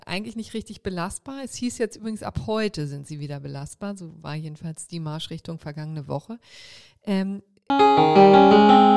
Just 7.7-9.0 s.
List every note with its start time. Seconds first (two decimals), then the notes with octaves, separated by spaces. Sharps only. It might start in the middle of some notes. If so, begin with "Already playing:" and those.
Already playing: C#4
7.79 G#4
7.97 D#3
8.16 G3
8.34 C#4
8.51 G#3
8.69 C4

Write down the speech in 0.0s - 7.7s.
eigentlich nicht richtig belastbar. Es hieß jetzt übrigens, ab heute sind sie wieder belastbar. So war jedenfalls die Marschrichtung vergangene Woche. Ähm,